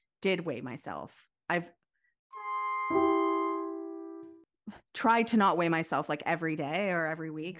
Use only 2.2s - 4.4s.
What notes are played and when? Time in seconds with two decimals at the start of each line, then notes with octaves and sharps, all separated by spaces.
2.33 G#4 C6
2.90 E4 G4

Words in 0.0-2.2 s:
did weigh myself. I've